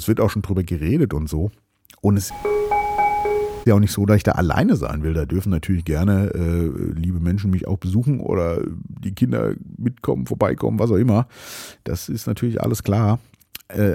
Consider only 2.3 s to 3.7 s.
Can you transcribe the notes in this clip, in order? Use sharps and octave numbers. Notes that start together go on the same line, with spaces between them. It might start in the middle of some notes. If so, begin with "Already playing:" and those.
Already playing: G#5
G#4
G#5
G#5
G#4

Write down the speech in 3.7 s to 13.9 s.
ja auch nicht so, dass ich da alleine sein will. Da dürfen natürlich gerne äh, liebe Menschen mich auch besuchen oder die Kinder mitkommen, vorbeikommen, was auch immer. Das ist natürlich alles klar. Äh,